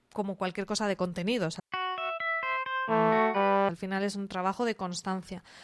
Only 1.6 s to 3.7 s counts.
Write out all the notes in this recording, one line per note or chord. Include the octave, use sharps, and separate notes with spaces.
F#4
E5
E5
C5
C5
E3 A3
F#4
G3 B4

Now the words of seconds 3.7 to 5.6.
Al final es un trabajo de constancia.